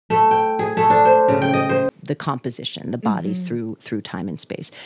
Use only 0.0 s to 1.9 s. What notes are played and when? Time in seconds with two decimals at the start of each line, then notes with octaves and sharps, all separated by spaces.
0.10 A3
0.31 G5
0.59 G#4
0.77 A3
0.90 D4
1.05 C5
1.28 C#3
1.42 G5
1.53 D#5
1.69 C5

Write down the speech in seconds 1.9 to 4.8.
the composition, the bodies Mm-hmm. through through time and space.